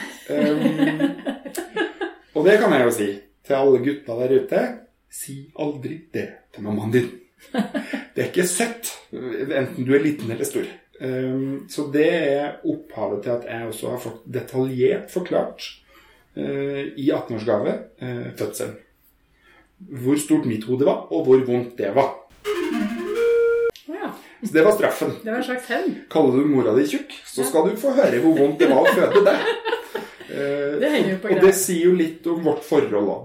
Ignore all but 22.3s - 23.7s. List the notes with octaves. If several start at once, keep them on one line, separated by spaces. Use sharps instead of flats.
G#4
F4
D#4
A#3
G#3
A#3
F4
G#4
A#4